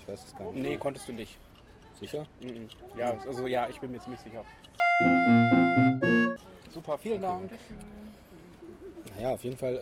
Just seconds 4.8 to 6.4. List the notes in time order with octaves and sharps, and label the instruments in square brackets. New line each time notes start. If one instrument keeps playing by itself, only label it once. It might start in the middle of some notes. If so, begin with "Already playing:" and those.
Already playing: [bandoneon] F5
[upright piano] F3 C4
A#2
F3 C4
C3
[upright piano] F3 A#3 [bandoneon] C#5